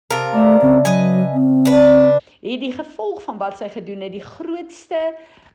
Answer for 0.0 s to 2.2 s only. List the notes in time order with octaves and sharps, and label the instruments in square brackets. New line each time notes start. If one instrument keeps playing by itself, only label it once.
[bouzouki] C3 A#4 [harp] F5 A5
[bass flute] A3 [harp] D5 E5
[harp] C#3 [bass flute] C4
[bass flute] F#3 [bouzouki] B4 D#5 G#5
[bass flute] C4
[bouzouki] D4 B4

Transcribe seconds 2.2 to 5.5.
het die gevolg van wat sy gedoen het die grootste